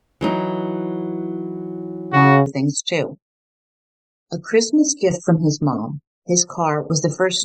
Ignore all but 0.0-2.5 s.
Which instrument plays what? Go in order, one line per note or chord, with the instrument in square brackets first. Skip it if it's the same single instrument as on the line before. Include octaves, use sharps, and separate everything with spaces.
[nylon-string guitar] E3 F#3 D#4
[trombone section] C#3 [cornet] F#4